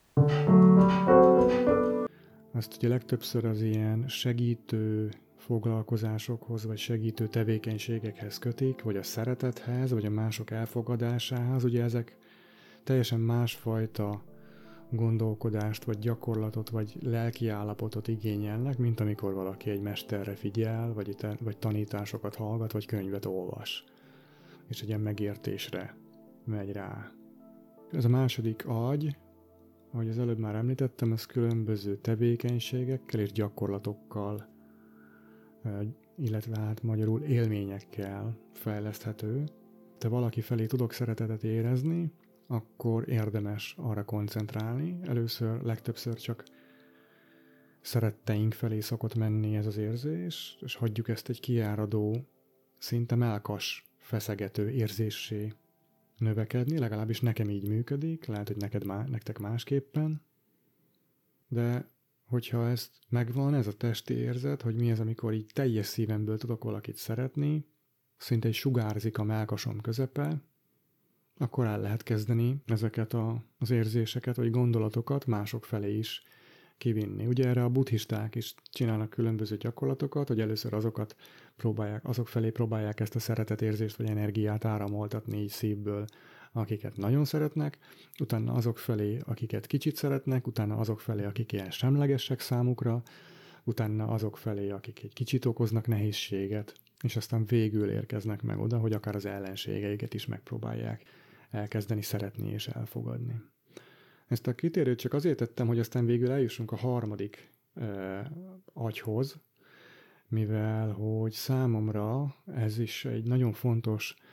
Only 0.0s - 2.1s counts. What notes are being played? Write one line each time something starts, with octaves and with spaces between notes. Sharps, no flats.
D3
F#3 A3
G3
C4 F#4 A4 C5
B3
D4 A4